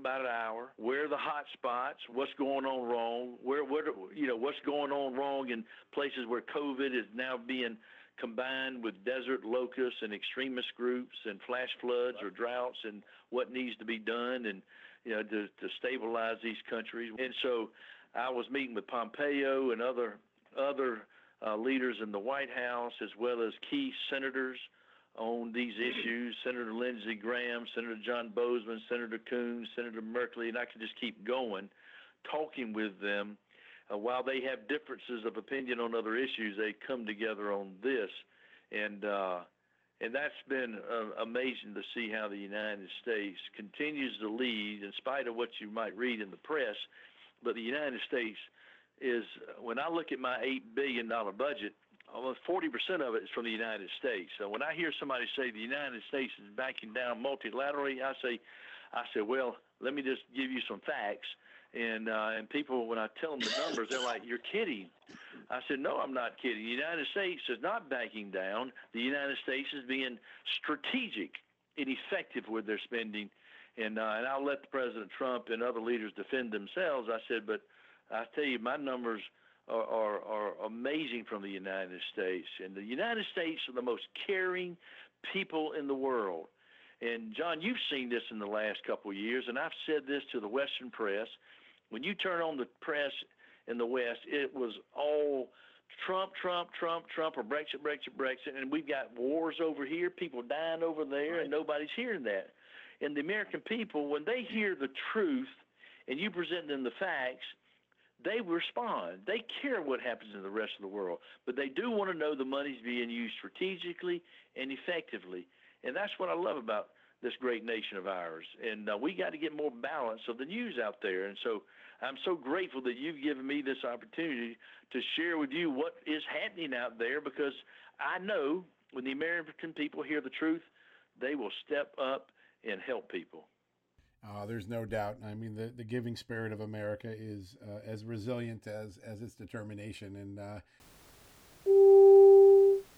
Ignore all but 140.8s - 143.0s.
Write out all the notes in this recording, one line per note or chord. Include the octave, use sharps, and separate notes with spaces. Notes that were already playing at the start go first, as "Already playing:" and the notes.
G4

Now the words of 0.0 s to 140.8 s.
about an hour. Where are the hot spots? What's going on wrong? Where what you know what's going on wrong in places where COVID is now being combined with desert locusts and extremist groups and flash floods or droughts and what needs to be done and you know to, to stabilize these countries. And so I was meeting with Pompeo and other other uh, leaders in the White House as well as key senators on these issues Senator Lindsey Graham, Senator John Boozman, Senator Coons, Senator Merkley, and I could just keep going, talking with them. Uh, while they have differences of opinion on other issues, they come together on this. And, uh, and that's been uh, amazing to see how the United States continues to lead in spite of what you might read in the press. But the United States is, when I look at my $8 billion budget, almost 40% of it is from the United States. So when I hear somebody say the United States is backing down multilaterally, I say, I say, well, let me just give you some facts. And uh, and people, when I tell them the numbers, they're like, "You're kidding." I said, "No, I'm not kidding. The United States is not backing down. The United States is being strategic and effective with their spending." And uh, and I'll let President Trump and other leaders defend themselves. I said, but I tell you, my numbers are, are, are amazing from the United States. And the United States are the most caring people in the world. And John, you've seen this in the last couple of years, and I've said this to the Western press. When you turn on the press in the West, it was all Trump, Trump, Trump, Trump, or Brexit, Brexit, Brexit, and we've got wars over here, people dying over there, right. and nobody's hearing that. And the American people, when they hear the truth and you present them the facts, they respond. They care what happens in the rest of the world, but they do want to know the money's being used strategically and effectively. And that's what I love about this great nation of ours. And uh, we got to get more balance of the news out there. And so I'm so grateful that you've given me this opportunity to share with you what is happening out there because I know when the American people hear the truth, they will step up and help people. Uh, there's no doubt. I mean, the, the giving spirit of America is uh, as resilient as as its determination, and uh,